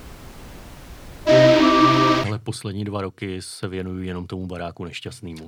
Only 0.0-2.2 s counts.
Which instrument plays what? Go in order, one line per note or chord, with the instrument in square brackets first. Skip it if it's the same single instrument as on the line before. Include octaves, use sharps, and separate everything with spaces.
[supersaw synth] C3 D#4 E4 [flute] D#5
[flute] D6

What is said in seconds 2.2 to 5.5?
Ale poslední dva roky se věnuju jenom tomu baráku nešťastnému.